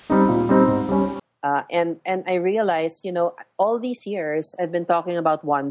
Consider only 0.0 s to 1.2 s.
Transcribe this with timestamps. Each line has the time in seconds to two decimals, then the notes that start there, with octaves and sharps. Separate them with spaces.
0.10 G3 C4 D#4
0.29 A#2
0.49 G3 C4 D#4
0.68 G#2
0.89 G3 C#4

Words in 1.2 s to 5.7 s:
uh, and and I realized, you know, all these years I've been talking about one